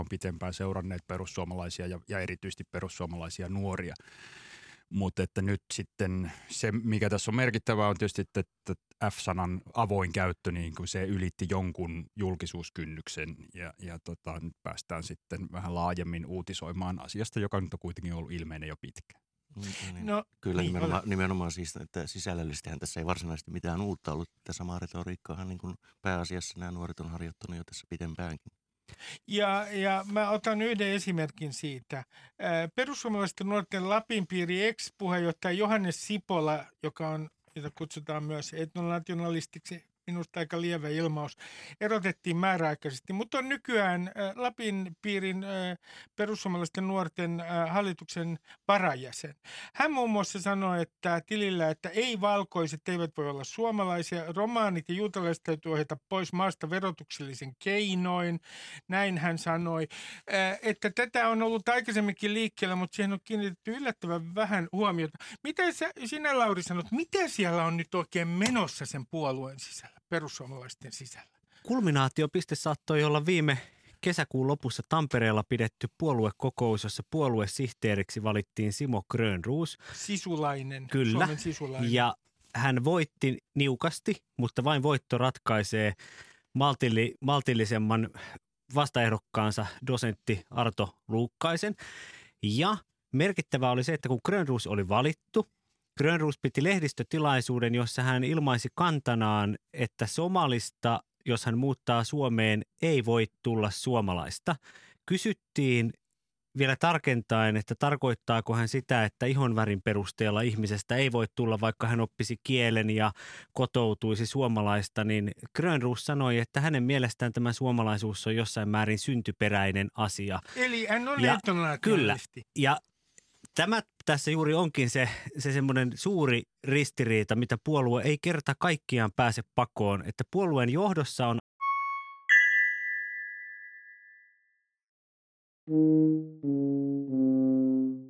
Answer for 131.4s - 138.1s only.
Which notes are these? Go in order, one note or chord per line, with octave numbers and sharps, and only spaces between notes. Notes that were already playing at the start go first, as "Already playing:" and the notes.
C#6
G#6 A6 B6
D#3
C#3
C3